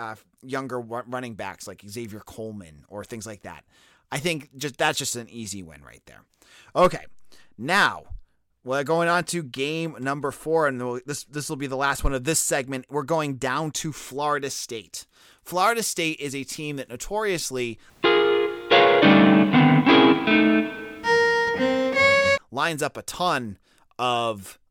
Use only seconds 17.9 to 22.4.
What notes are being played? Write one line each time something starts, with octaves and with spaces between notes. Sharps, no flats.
F4 G#4 A#4
F4 G#4 A#4 B4 C#5 F5
D3 G3 A3 C#4 D#4 D5
D3 D#3 B3 C4
C4 C#4 E4 G#4 A#4
A3 D#4
A#4
C4
C#5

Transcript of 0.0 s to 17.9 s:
uh, younger running backs like Xavier Coleman or things like that. I think just that's just an easy win right there. Okay, now we're going on to game number four, and this this will be the last one of this segment. We're going down to Florida State. Florida State is a team that notoriously